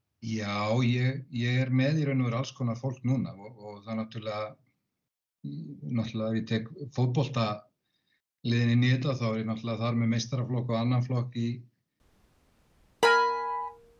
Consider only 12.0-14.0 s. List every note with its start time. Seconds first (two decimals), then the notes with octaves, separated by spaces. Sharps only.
13.03 A#4 G#5 B5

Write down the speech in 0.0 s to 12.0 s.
Já, ég, ég er með í raun og veru alls konar fólk núna og, og það er náttúrulega náttúrulega ef ég tek fótbolta liðin í nýta þá er ég náttúrulega þar með meistaraflokk og annan flokk í